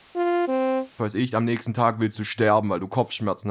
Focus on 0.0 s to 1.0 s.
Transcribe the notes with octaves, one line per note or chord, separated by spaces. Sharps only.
F4
C4